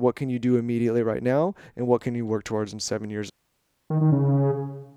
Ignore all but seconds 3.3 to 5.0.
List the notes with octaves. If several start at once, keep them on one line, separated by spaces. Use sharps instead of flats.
D#3
D#3
C#3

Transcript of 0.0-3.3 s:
What can you do immediately right now? And what can you work towards in seven years?